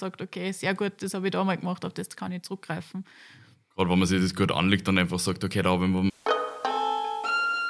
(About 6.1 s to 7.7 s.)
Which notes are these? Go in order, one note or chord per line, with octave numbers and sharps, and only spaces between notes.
A4 B4 D#5
C4 A4 G#5
F6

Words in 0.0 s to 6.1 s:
sagt, okay, sehr gut, das habe ich da mal gemacht, auf das kann ich zurückgreifen. Gerade wenn man sich das gut anlegt, dann einfach sagt, okay, da habe ich mir